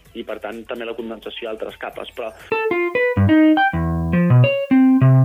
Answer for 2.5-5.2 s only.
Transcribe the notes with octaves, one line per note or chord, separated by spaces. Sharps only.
A4
F4
B4
G2
D#4
G5
E2
F3
B2
C#5
C4
C3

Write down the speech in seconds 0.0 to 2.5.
i per tant també la condensació a altres capes. Però